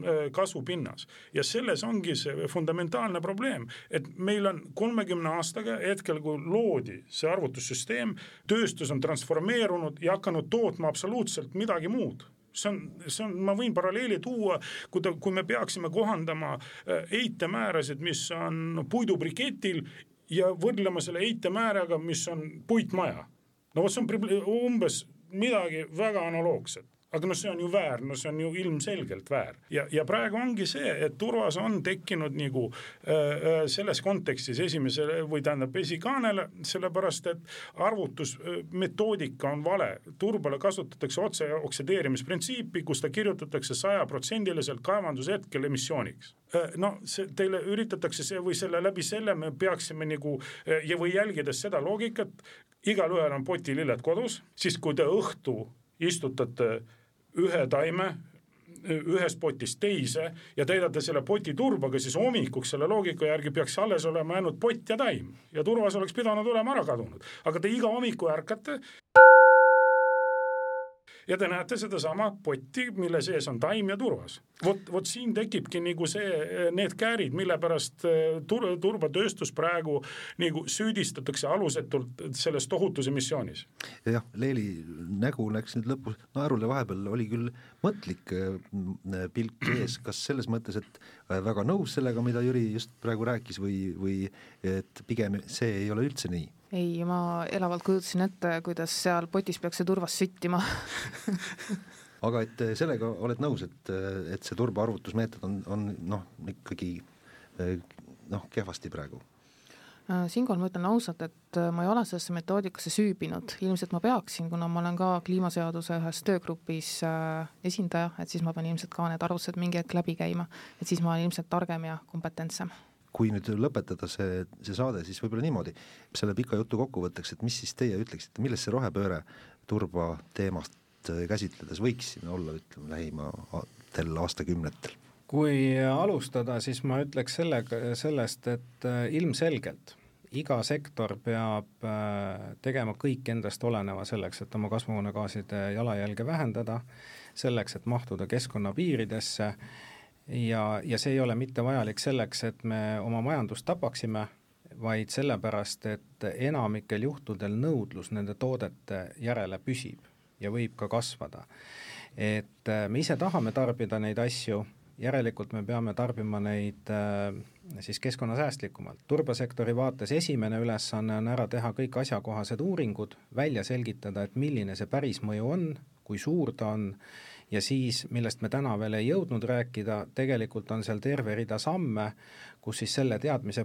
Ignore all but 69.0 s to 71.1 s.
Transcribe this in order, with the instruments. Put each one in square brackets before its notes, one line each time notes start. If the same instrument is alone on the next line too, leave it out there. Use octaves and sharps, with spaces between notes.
[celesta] C5 A5 F6 F#6